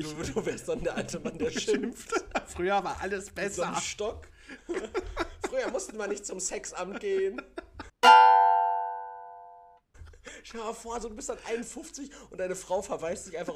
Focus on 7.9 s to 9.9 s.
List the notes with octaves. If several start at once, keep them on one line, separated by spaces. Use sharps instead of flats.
B4 F5 G5 A5